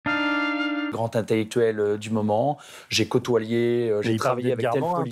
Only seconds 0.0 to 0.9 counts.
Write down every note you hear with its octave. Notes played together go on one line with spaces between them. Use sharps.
D4 D#4 F5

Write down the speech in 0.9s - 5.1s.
grand intellectuel euh, du moment. J'ai côtoyé, euh, j'ai travaillé avec tel politique.